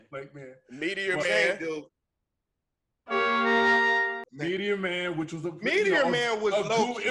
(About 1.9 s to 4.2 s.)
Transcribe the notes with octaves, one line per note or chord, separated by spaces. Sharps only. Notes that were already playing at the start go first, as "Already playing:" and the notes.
A#3 G4 C#5 F5
A#5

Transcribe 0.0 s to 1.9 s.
Black man. Meteor But- man. dude.